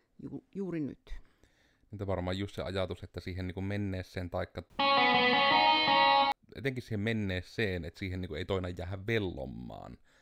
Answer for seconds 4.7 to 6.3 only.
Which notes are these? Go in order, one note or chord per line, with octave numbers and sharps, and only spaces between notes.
C#4
B3
B3
C#4
D#4
C#4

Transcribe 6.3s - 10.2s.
etenkin siihen menneeseen, että siihen niin kuin ei toina jäädä vellomaan,